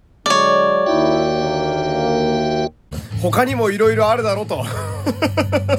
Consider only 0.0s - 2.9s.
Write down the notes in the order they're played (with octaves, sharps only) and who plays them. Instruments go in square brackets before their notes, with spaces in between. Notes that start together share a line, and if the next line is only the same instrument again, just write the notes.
[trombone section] D3 F#3 G#3 [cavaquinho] C#5 D5
[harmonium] D#2 G5 [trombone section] D#4 E4 [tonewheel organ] F#4 E5
[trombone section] D3 A#3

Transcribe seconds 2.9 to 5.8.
他にも色々あるだろうと